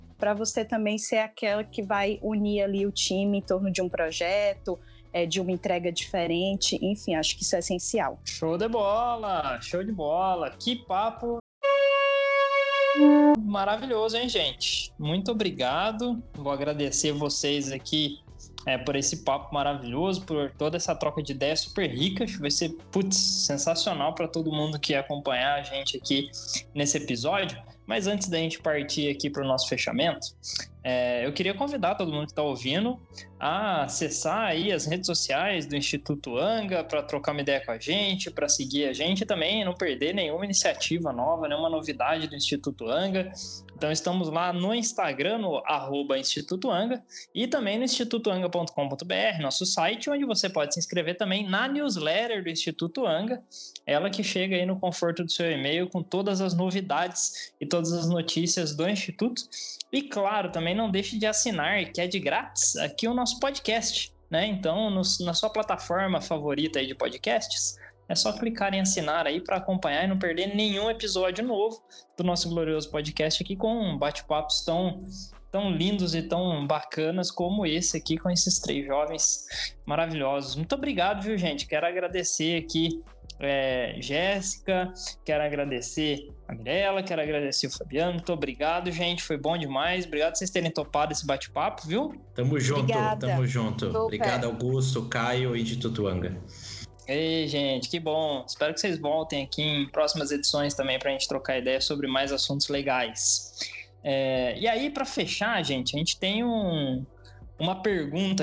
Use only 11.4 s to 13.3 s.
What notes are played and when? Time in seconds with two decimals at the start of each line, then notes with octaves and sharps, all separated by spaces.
11.63 C#5
12.96 D4